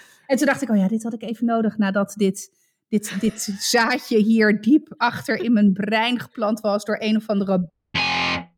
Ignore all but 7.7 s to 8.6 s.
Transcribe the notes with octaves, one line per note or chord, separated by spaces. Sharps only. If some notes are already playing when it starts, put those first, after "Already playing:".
F2 G#5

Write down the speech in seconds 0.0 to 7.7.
En toen dacht ik, oh ja, dit had ik even nodig nadat dit, dit, dit zaadje hier diep achter in mijn brein geplant was door een of andere